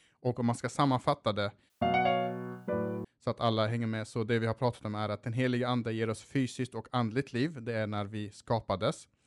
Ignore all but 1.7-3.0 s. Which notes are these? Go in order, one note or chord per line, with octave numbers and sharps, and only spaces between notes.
B2 F#3 F5
F#5
C#5 F5
A2 F#3 B4 D5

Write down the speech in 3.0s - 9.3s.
så att alla hänger med, så det vi har pratat om är att den heliga ande ger oss fysiskt och andligt liv. Det är när vi skapades,